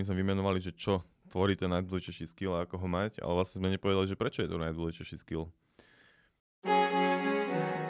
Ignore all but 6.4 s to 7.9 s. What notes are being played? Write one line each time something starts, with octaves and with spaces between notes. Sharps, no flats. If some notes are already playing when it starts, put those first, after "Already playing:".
F#3 C#4 G#4
F#3 C#4 G#4
G#3 C#4 G#4
D#3 F#3 B3 F#4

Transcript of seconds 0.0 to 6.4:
my sme vymenovali, že čo tvorí ten najdôležitejší skill a ako ho mať, ale vlastne sme nepovedali, že prečo je to najdôležitejší skill.